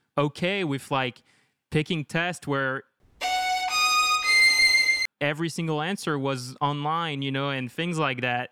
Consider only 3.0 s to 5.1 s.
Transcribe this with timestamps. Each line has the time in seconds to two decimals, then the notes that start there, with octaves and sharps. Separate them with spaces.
3.21 F#5
3.71 D#6
4.25 C7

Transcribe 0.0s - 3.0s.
okay with like picking tests where